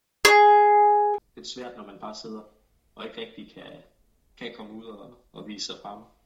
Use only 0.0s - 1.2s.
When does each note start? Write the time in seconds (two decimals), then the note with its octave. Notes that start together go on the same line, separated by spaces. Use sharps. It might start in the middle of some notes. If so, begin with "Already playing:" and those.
0.25 G#4